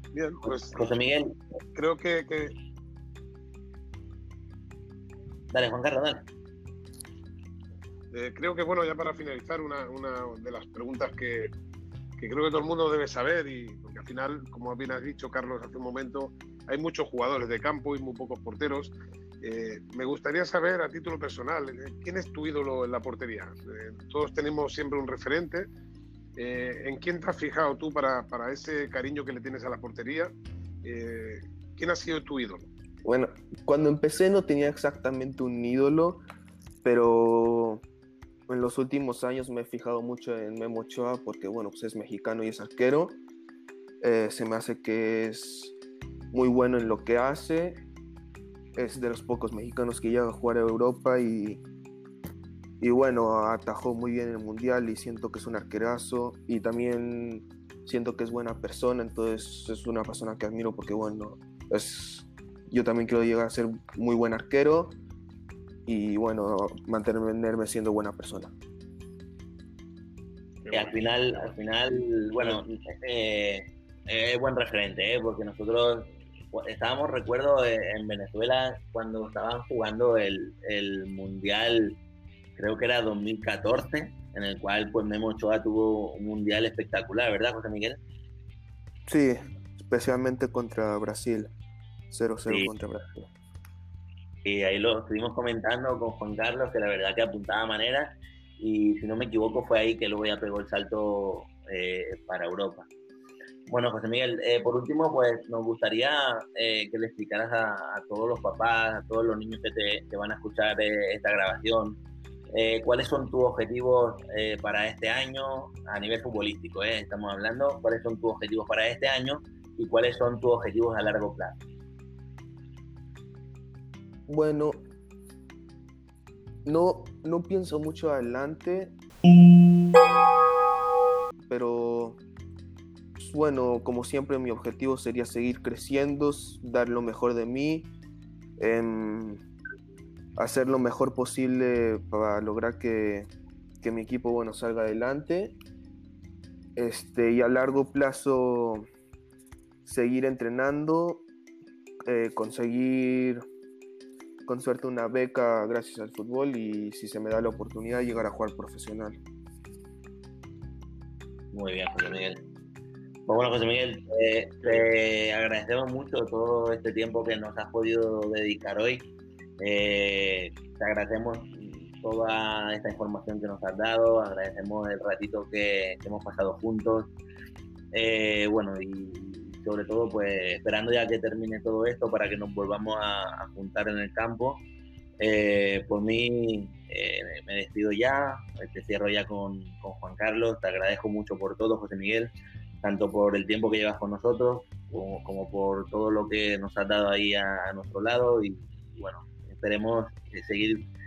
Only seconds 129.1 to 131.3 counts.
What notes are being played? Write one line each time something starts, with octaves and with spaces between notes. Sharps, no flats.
F3
B4 G5 G#5 C#6 D#6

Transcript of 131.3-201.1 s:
pero pues, bueno, como siempre mi objetivo sería seguir creciendo, dar lo mejor de mí, em, hacer lo mejor posible para lograr que, mi equipo bueno, salga adelante. Este, y a largo plazo seguir entrenando, eh, conseguir con suerte una beca gracias al fútbol y si se me da la oportunidad llegar a jugar profesional. Muy bien, José Miguel. Pues bueno, José Miguel, te agradecemos mucho todo este tiempo que nos has podido dedicar hoy. Eh, te agradecemos toda esta información que nos has dado, agradecemos el ratito que, hemos pasado juntos. Eh, bueno, y sobre todo pues esperando ya que termine todo esto para que nos volvamos a, juntar en el campo. Eh, por mí eh, me despido ya, te cierro ya con, con, Juan Carlos, te agradezco mucho por todo, José Miguel, tanto por el tiempo que llevas con nosotros como, por todo lo que nos has dado ahí a, nuestro lado. Y, bueno, esperemos seguir